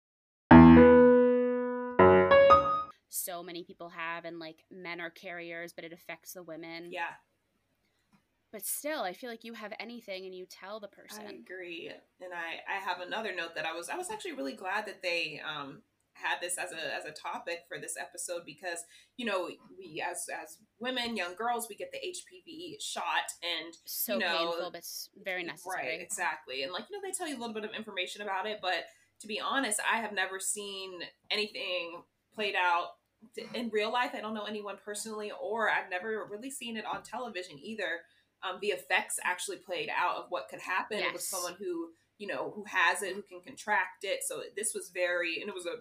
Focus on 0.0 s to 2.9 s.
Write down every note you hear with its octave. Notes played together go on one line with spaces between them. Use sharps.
E2
B3
F#2
C#5
D#6